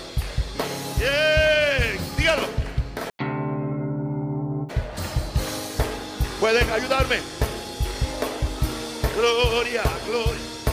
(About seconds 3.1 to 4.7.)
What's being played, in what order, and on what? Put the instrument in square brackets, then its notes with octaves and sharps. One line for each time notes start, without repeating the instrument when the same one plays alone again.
[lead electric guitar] D2 C3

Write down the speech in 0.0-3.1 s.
Bien.